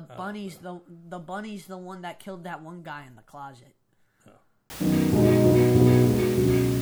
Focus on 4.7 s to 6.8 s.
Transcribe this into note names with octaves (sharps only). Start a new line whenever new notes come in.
F#2 D#3 B3
B2 G#3 D#4
B1 B2 B3 F#4
B1 B2 B3 G#4
B2 G#3 B3 F#4
C#2 B2 F#3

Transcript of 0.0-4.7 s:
bunny's the the bunny's the one that killed that one guy in the closet.